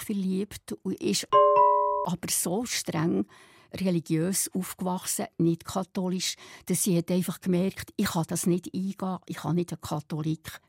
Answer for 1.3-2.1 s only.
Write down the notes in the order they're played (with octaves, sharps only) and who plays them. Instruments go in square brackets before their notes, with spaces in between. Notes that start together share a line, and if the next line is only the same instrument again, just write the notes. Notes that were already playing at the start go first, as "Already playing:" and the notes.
[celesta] G#4 D5 C6
B5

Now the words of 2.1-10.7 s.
aber so streng religiös aufgewachsen, nicht katholisch, dass sie hat einfach gemerkt, ich kann das nicht eingehen, ich kann nicht einen Katholik